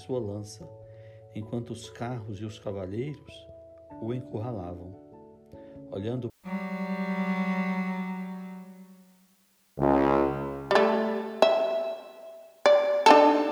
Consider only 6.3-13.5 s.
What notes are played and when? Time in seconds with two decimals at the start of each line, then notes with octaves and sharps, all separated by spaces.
6.46 F#3 G3
9.79 C#2
10.71 G3 A3
11.42 E5
12.66 D5
13.06 D4 D#4 A4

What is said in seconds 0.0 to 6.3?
sua lança, enquanto os carros e os cavaleiros o encurralavam. Olhando